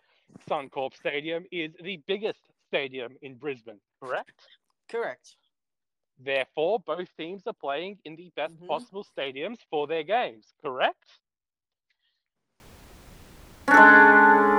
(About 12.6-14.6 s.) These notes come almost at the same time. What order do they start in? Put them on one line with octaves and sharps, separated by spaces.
C#4 D4 A4 G#3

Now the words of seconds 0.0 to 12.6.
Suncorp Stadium is the biggest stadium in Brisbane, correct? Correct. Therefore, both teams are playing in the best Mhm. possible stadiums for their games, correct?